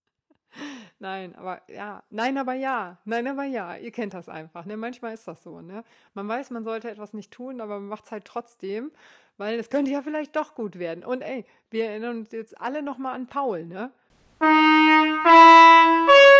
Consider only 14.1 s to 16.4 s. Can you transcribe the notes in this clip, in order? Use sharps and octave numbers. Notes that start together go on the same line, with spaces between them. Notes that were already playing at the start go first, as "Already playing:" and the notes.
D#4
E4
C#5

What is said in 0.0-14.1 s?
Nein, aber ja, nein, aber ja, nein, aber ja, ihr kennt das einfach. Ne? Manchmal ist das so. Ne? Man weiß, man sollte etwas nicht tun, aber man macht es halt trotzdem, weil es könnte ja vielleicht doch gut werden. Und ey, wir erinnern uns jetzt alle nochmal an Paul. Ne?